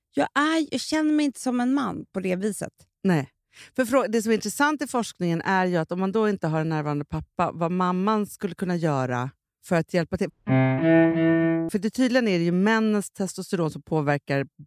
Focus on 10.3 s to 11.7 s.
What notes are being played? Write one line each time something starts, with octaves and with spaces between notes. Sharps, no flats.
C3
E3
E3